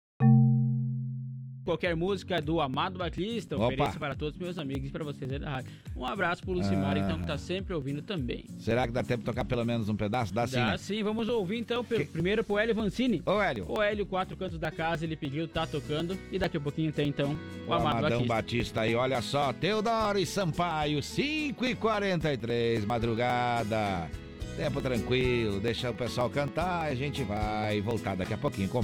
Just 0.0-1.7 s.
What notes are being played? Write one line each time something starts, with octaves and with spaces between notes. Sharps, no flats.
C3 A3